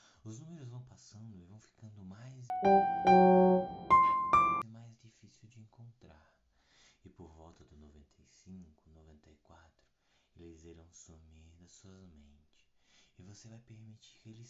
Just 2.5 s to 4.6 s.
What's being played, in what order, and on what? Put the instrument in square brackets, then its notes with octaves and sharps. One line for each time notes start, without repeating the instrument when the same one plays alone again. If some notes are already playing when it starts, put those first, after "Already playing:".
Already playing: [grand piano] F#5
[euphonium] G3 [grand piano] G5
[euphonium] F#3 [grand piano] G5
[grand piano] C6
D6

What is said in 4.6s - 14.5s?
e mais difícil de encontrar. E por volta do 95, 94, eles irão sumir da sua mente. E você vai permitir que eles